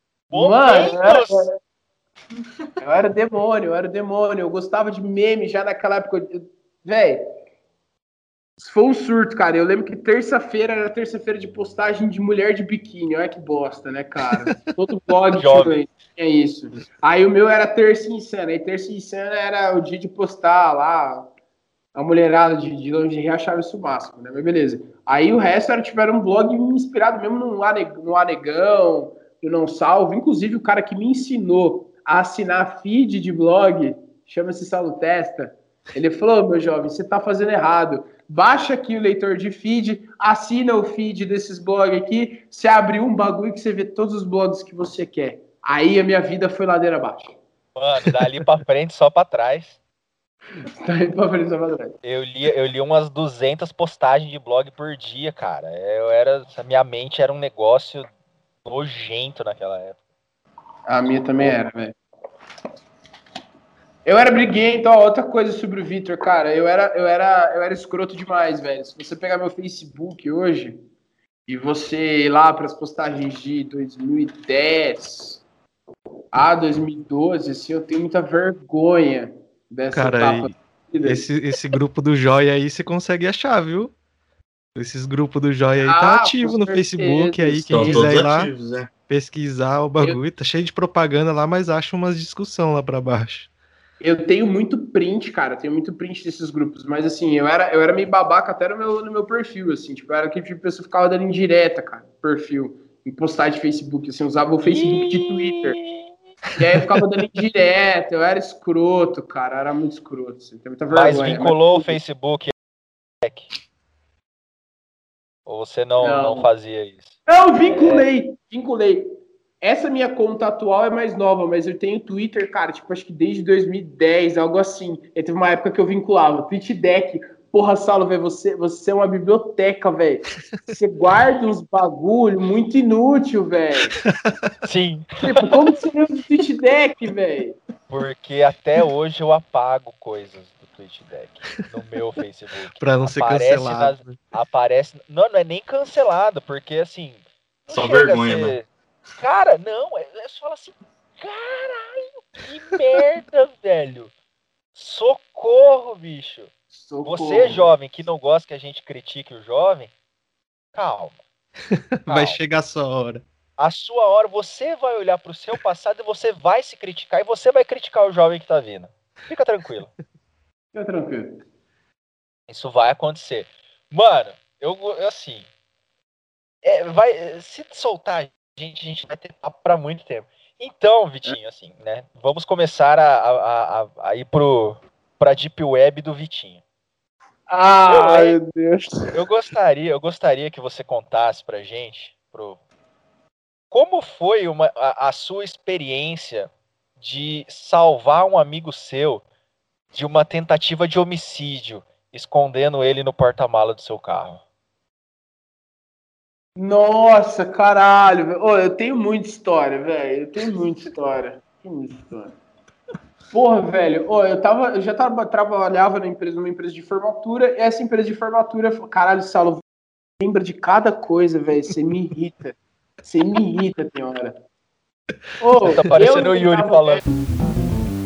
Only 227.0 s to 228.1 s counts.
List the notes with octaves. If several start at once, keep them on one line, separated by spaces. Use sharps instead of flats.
C2 C3 C#4
E2 A2
A1 E3 F#3 G#3
A#1 B2 F3
G#1 E2 A2
G2